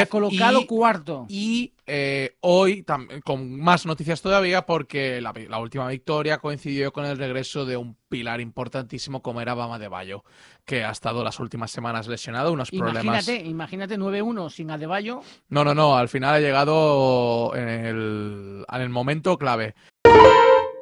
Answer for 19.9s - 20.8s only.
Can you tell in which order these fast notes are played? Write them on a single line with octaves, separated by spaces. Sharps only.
A#4 A#5 A4 B5 C5